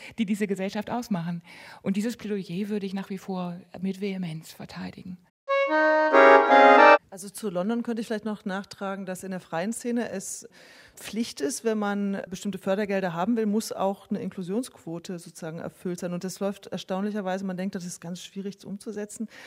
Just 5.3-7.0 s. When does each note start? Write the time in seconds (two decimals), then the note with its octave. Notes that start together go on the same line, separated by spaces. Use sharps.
5.49 C#5
5.69 D#4
6.13 C#4 E4 G4 G#4 A#4 C#5
6.49 C4 C#4 G#4 D#5 F5
6.77 D#4 A#4 D5 G5 A5 E6